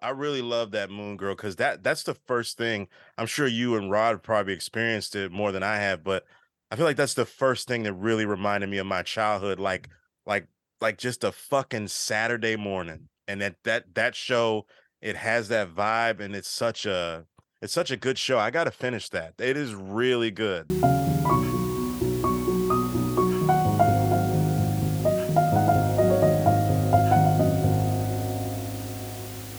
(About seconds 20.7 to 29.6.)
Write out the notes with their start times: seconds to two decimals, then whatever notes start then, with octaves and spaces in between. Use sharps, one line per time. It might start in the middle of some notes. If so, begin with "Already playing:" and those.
Already playing: D#2 F#3
20.83 C#3 F5
21.07 D#2
21.25 B5
21.30 B1 C#6
21.53 F#3
21.77 B2
22.01 B1
22.23 B1 C#6
22.47 F#3
22.70 B2 D#6
22.94 B1
23.17 F#3 C#6
23.41 D#3
23.49 F#5
23.65 G#2
23.79 F5
23.88 G#1
24.11 F#3 F5
24.34 D#3
24.58 G#2
24.82 G#1
25.05 F#3 D#5
25.29 D#3
25.36 F5
25.52 G#2 F#5
25.68 F5
25.75 G#1
25.98 F#3 D#5
26.10 C#5
26.22 D#3 D#5
26.46 G#2 F5
26.69 G#1
26.93 G#1 F5
27.11 D#3 F#5
27.25 F5
27.39 F#2 D#5
27.64 G#1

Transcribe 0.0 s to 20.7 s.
I really love that Moon Girl because that that's the first thing. I'm sure you and Rod probably experienced it more than I have, but I feel like that's the first thing that really reminded me of my childhood, like like like just a fucking Saturday morning. And that that that show, it has that vibe, and it's such a it's such a good show. I gotta finish that. It is really good.